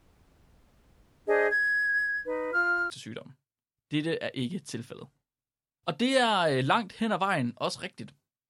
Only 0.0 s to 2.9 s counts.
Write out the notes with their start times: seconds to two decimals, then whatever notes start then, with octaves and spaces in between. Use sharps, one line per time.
1.26 D4 G#4 C5 D#5
1.50 G#6
2.24 D#4 B4
2.52 F4 F6